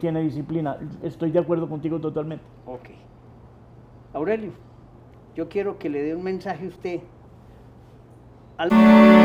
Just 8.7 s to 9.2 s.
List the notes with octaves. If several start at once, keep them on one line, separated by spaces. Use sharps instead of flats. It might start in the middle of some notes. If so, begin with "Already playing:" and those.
Already playing: F#3 A3 D4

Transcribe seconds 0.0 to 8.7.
tiene disciplina. Estoy de acuerdo contigo totalmente. Ok. Aurelio, yo quiero que le dé un mensaje a usted al